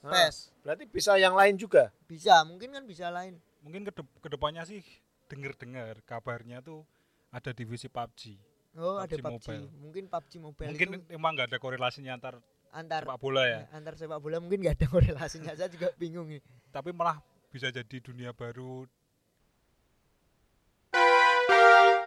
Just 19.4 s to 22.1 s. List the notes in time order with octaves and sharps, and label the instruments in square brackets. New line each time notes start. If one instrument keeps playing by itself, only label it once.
[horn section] F4 G5 B5 [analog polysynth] B4
[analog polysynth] G4 A#4 [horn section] F5